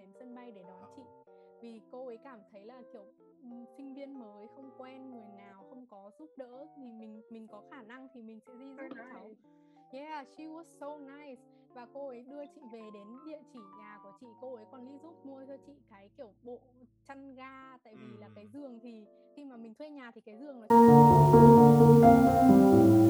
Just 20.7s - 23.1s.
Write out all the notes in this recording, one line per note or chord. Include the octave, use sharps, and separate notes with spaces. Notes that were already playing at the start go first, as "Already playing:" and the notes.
Already playing: A#3 A#5
D3
D2
A#3
D3
A#3
C4 F5
C4
G3
A2